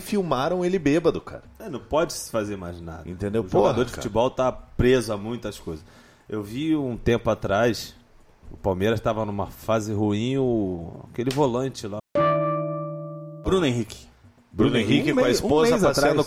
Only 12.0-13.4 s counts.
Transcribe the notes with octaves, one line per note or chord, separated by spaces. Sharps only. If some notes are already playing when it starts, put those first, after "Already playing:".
D#3 E4 D5